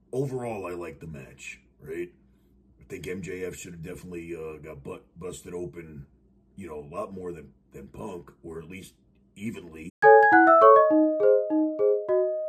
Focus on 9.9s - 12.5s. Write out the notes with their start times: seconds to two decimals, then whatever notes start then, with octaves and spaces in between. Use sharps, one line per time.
10.02 A4 C#5 G#5 G#6
10.23 G#6
10.32 E4 F#5 F#6
10.47 E5 E6
10.61 A4 C#5 C#6
10.76 D#5
10.90 D#4
11.20 G#4 C5
11.50 D#4
11.79 G#4 C5
12.09 F#4 D#5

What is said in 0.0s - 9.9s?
Overall, I liked the match, right? I think MJF should have definitely uh, got butt busted open, you know, a lot more than than Punk, or at least evenly.